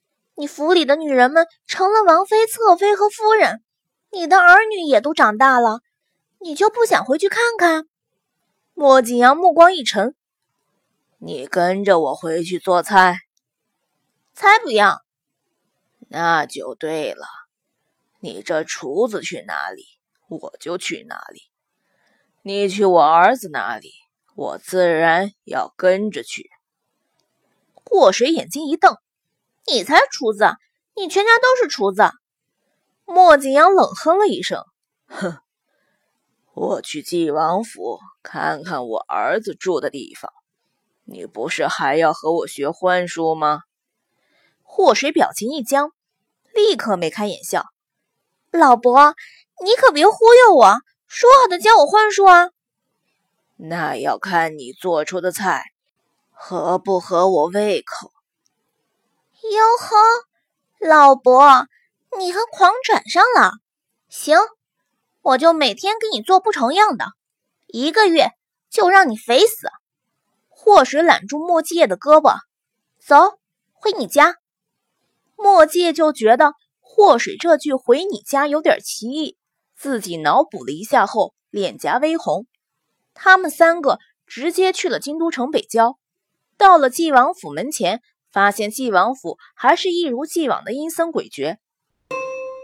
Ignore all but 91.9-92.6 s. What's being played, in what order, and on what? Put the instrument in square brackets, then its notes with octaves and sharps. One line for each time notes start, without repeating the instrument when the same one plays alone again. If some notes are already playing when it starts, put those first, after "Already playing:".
[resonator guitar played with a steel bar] C5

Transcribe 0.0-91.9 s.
你府里的女人们成了王妃、侧妃和夫人，你的儿女也都长大了，你就不想回去看看？”莫景阳目光一沉：“你跟着我回去做菜？”才不要！那就对了。你这厨子去哪里，我就去哪里。你去我儿子那里，我自然要跟着去。祸水眼睛一瞪：“你才厨子！你全家都是厨子！”莫景阳冷哼了一声：“哼，我去纪王府看看我儿子住的地方。你不是还要和我学幻术吗？”祸水表情一僵，立刻眉开眼笑：“老伯，你可别忽悠我，说好的教我幻术啊！”那要看你做出的菜合不合我胃口。哟呵，老伯，你和狂转上了。行，我就每天给你做不重样的，一个月就让你肥死。祸水揽住莫继业的胳膊：“走，回你家。”莫界就觉得祸水这句“回你家”有点奇异，自己脑补了一下后，脸颊微红。他们三个直接去了京都城北郊，到了纪王府门前，发现纪王府还是一如既往的阴森诡谲。